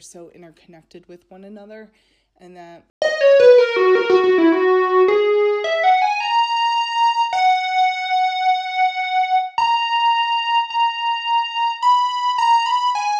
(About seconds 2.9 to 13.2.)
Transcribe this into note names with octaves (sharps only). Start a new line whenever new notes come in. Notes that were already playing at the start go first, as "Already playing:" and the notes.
D#5
C#5
B4
A#4
F#4
A#4
F#4
F#4
E4
F#4
G#4
E5
F#5
G#5
A#5
F#5
A#5
A#5
B5
A#5
B5
G#5